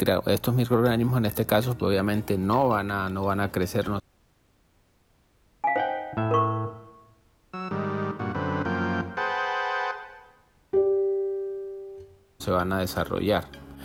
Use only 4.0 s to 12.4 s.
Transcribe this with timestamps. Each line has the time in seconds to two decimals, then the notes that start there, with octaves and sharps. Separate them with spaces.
5.64 F5 G#5
5.76 D#4 C5 F#5 G5
6.17 A2 E5
6.31 A#4 C#6
7.53 F#3 E6
7.71 G#2 D#3 G3
8.19 G2 A#2 F#4
8.35 F#2 D3 C4 B4
8.65 F#2 F3 A#3 G5
9.17 G#4 B4 C5 F#5 G5 A5
10.73 G4 D5